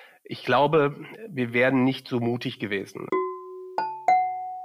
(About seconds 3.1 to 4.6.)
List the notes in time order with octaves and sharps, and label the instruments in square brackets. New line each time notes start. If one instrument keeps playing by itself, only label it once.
[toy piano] F#4
A5
F#5